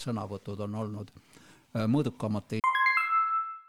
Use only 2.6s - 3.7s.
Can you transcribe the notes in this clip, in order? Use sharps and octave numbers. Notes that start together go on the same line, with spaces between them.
C6
G#6
C7
E6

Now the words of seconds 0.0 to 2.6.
sõnavõtud on olnud äh, mõõdukamate